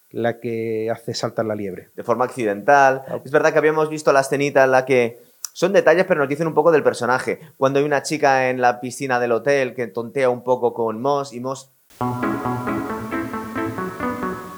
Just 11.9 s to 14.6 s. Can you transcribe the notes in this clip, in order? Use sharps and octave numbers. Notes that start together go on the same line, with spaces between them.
B2
G#3 C#4 E4
B2
G#3 C#4 E4
A3
C4 E4 A4
A3
C4 E4 A4
F#3
B3 D4
F#3